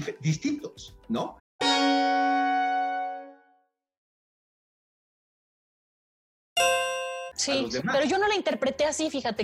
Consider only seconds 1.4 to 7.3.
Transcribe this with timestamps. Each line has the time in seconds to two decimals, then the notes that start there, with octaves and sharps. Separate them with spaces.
1.61 C#4 A#4 F#5
6.57 C5 F5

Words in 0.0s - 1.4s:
distintos, ¿no?